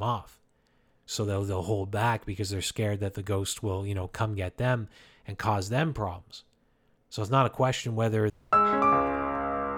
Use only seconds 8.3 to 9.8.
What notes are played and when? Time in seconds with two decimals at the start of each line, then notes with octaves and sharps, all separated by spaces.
8.53 G#3 E6
8.73 C#4
8.82 D6
8.92 C#2